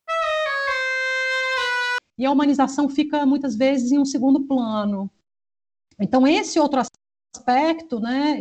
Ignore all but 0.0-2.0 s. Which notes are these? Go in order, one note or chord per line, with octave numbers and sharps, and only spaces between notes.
E5
D#5
C#5
C5
B4